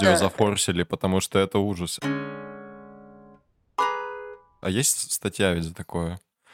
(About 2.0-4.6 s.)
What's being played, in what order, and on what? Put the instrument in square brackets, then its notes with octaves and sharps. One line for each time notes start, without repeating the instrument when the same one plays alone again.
[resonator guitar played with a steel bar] D3 G#3 C#4
[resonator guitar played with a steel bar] G#4 B4 A#5 [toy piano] G#5 B5 D6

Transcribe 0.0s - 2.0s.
видео зафорсили, потому что это ужас.